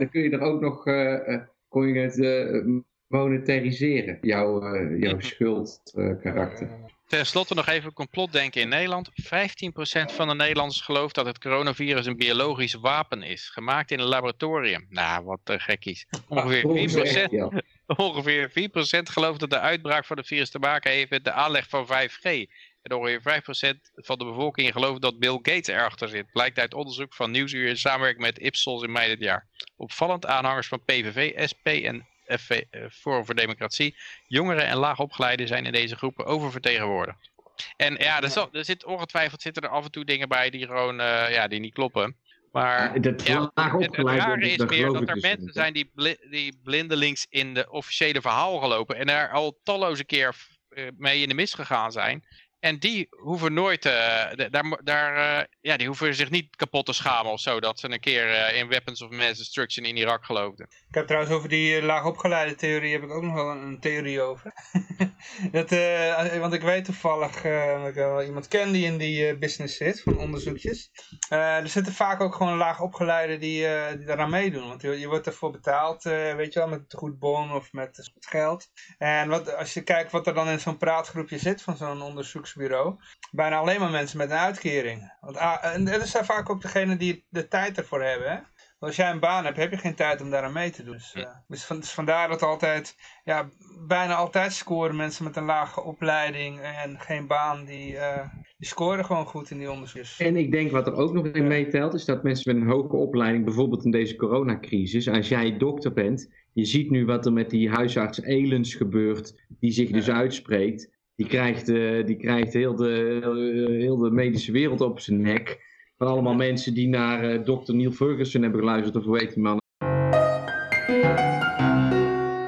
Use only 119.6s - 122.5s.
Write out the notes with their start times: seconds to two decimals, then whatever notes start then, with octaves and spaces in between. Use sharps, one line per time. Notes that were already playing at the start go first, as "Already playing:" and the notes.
119.81 F#1
120.13 D#5
120.48 G6
120.72 C7
120.89 B3
121.03 D2
121.18 F#5
121.41 F6
121.59 C2
121.91 F#4